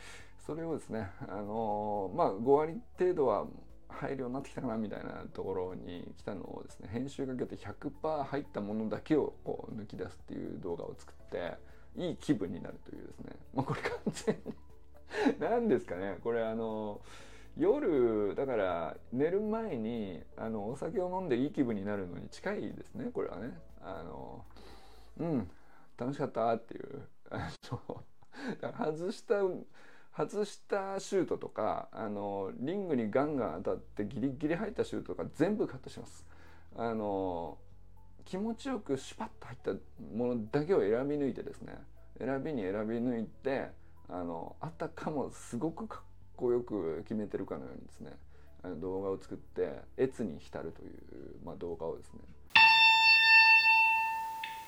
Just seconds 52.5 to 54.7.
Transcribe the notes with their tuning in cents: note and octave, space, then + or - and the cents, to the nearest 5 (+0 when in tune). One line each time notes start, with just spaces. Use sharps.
A5 +30